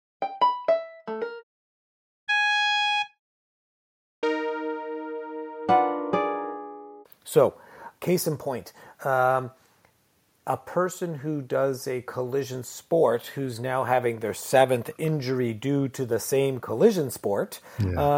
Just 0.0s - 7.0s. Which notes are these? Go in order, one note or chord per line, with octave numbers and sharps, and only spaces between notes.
G5
B5
E5
A3
A#4
G#5
D#4 A#4
D4 F4 B4 F#5
G#4 D5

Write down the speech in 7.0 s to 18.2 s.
So, case in point, um, a person who does a collision sport who's now having their seventh injury due to the same collision sport, yeah.